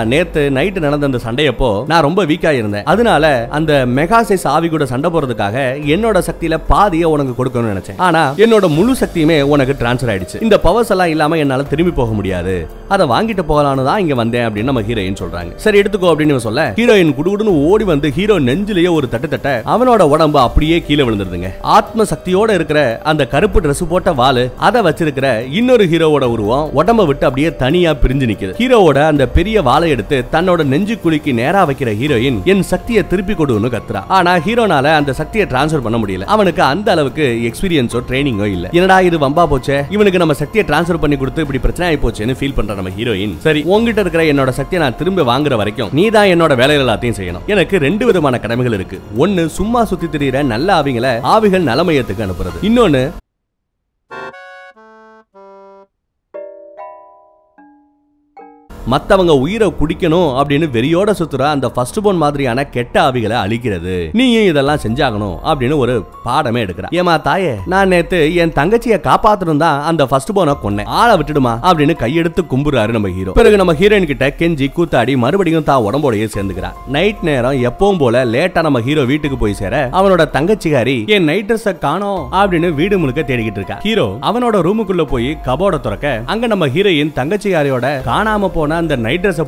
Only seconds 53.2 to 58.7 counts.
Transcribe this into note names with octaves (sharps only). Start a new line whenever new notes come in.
D#2 C3 F#4 A#4 C5 A5
C#5 F#5
A3
G3
E4 G4 B4 D5 D#5
D#5 F5 G5 B5
D4
D4 A#4 G5